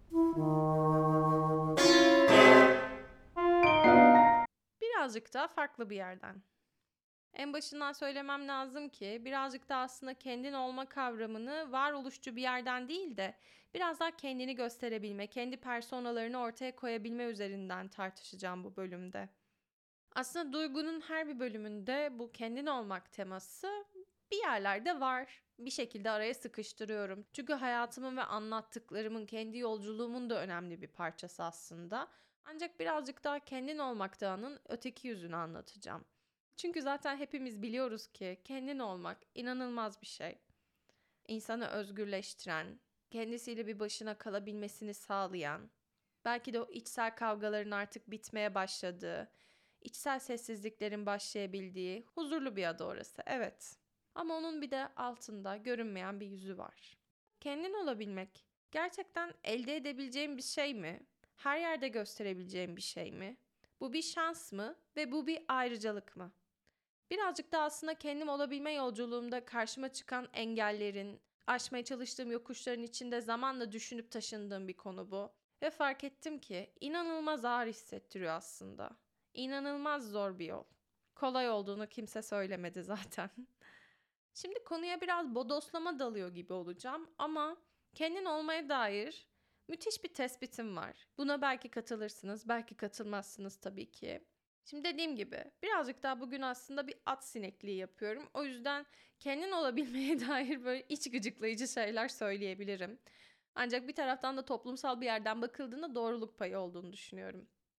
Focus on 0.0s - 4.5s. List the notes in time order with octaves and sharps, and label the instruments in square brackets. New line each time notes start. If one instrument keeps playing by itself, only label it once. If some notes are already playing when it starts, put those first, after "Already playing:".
[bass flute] E4
D#3
[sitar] C#4 F4 [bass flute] E4
[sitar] B2 G#3 A3 [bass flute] C4
[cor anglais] F4
[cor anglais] D#4 [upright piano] D7 G7
[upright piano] B3 D4 F#4 [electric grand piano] F5 C7
[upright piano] A#5 A#6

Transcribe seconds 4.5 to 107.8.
birazcık daha farklı bir yerden. En başından söylemem lazım ki birazcık da aslında kendin olma kavramını varoluşçu bir yerden değil de biraz daha kendini gösterebilme, kendi personalarını ortaya koyabilme üzerinden tartışacağım bu bölümde. Aslında Duygu'nun her bir bölümünde bu kendin olmak teması bir yerlerde var. Bir şekilde araya sıkıştırıyorum. Çünkü hayatımın ve anlattıklarımın, kendi yolculuğumun da önemli bir parçası aslında. Ancak birazcık daha kendin olmaktanın öteki yüzünü anlatacağım. Çünkü zaten hepimiz biliyoruz ki kendin olmak inanılmaz bir şey. İnsanı özgürleştiren, kendisiyle bir başına kalabilmesini sağlayan, belki de o içsel kavgaların artık bitmeye başladığı, içsel sessizliklerin başlayabildiği huzurlu bir adı orası. Evet. Ama onun bir de altında görünmeyen bir yüzü var. Kendin olabilmek gerçekten elde edebileceğim bir şey mi? Her yerde gösterebileceğim bir şey mi? Bu bir şans mı ve bu bir ayrıcalık mı? Birazcık da aslında kendim olabilme yolculuğumda karşıma çıkan engellerin, aşmaya çalıştığım yokuşların içinde zamanla düşünüp taşındığım bir konu bu. Ve fark ettim ki inanılmaz ağır hissettiriyor aslında. İnanılmaz zor bir yol. Kolay olduğunu kimse söylemedi zaten. Şimdi konuya biraz bodoslama dalıyor gibi olacağım ama kendin olmaya dair müthiş bir tespitim var. Buna belki katılırsınız, belki katılmazsınız tabii ki. Şimdi dediğim gibi birazcık daha bugün aslında bir at sinekliği yapıyorum. O yüzden kendin olabilmeye dair böyle iç gıcıklayıcı şeyler söyleyebilirim. Ancak bir taraftan da toplumsal bir yerden bakıldığında doğruluk payı olduğunu düşünüyorum.